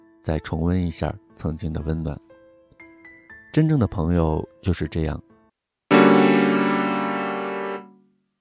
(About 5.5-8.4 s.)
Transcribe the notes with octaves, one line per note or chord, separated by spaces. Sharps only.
D3 G3 A#3 C#4 F#4